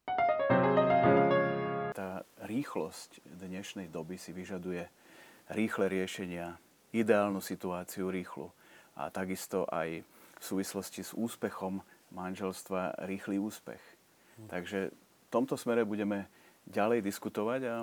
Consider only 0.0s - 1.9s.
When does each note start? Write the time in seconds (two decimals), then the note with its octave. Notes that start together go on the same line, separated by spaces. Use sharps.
0.08 F#5
0.18 F5
0.29 D#5
0.39 C#5
0.50 C3 F#3 C4 C5
0.63 G#4
0.77 D#5
0.90 F5
1.03 C#3 F3 G#3 C#4 F5
1.17 F5
1.31 C#5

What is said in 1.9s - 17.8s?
tá rýchlosť dnešnej doby si vyžaduje rýchle riešenia, ideálnu situáciu rýchlu a takisto aj v súvislosti s úspechom manželstva rýchly úspech. Hm. Takže v tomto smere budeme ďalej diskutovať a